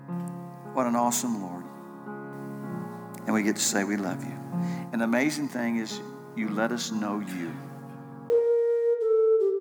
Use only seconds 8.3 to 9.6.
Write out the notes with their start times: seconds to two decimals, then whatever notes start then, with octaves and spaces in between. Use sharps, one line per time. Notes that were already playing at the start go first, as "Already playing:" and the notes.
Already playing: A#4
9.01 A4
9.40 G4